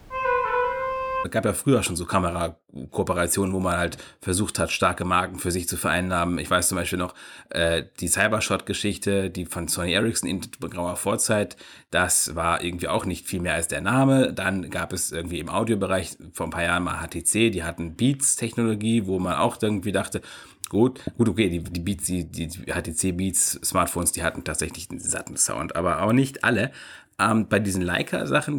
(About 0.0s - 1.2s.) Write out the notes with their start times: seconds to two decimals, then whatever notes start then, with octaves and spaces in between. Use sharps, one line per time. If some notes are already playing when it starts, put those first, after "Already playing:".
0.12 C5
0.24 B4
0.38 C5
0.44 A4
0.49 B4
0.62 C5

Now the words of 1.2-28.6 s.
es gab ja früher schon so Kamerakooperationen, wo man halt versucht hat, starke Marken für sich zu vereinnahmen. Ich weiß zum Beispiel noch, äh, die Cybershot-Geschichte, die von Sony Ericsson in grauer Vorzeit, das war irgendwie auch nicht viel mehr als der Name. Dann gab es irgendwie im Audiobereich vor ein paar Jahren mal HTC, die hatten Beats-Technologie, wo man auch irgendwie dachte, Gut, gut, okay, die, die Beats, die, die HTC Beats Smartphones, die hatten tatsächlich einen satten Sound, aber, aber nicht alle. Ähm, bei diesen Leica-Sachen,